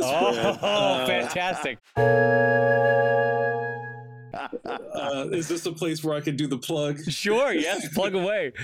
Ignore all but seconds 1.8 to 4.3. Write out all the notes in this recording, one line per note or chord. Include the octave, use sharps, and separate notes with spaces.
B2 A#3 A4 C#5 G#5